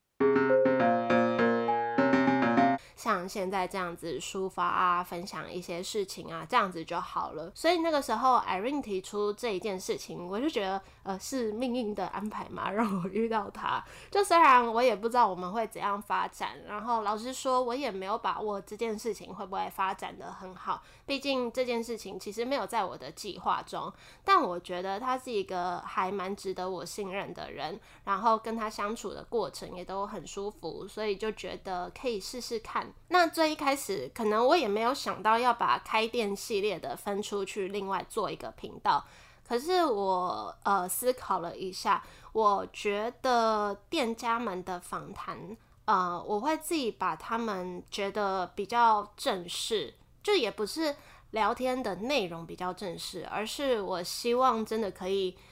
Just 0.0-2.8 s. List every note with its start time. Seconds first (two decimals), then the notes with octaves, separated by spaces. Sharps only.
0.20 C3 G#4
0.36 C3
0.50 C5
0.65 C3
0.80 A#2 F5
1.10 A#2 C5
1.39 A#2 A#4
1.68 G#5
1.98 C3 C#5
2.13 C3
2.27 C3 G#5
2.42 A#2
2.57 C3 F5